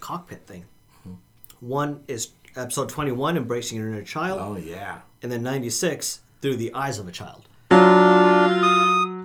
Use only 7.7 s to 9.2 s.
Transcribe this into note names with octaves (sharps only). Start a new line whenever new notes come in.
F#3 D4 F4
D#6